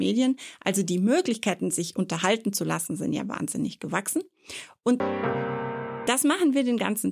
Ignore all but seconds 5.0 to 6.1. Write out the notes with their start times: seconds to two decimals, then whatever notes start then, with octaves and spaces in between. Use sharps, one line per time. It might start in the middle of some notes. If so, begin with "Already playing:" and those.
Already playing: G2 G3 A#3 C4 G4 C#5
5.23 C#2 C3 G3 A#3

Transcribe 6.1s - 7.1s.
das machen wir den ganzen